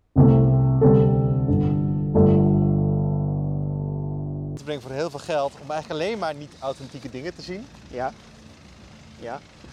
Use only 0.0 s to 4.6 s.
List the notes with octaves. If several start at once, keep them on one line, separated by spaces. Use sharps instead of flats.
C2 C3 A3
D2 C3 G3 C4 A4
G1 G2 D3
G1 G2 D3 A3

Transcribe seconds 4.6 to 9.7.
te brengen voor heel veel geld. Om eigenlijk alleen maar niet authentieke dingen te zien. Ja. Ja.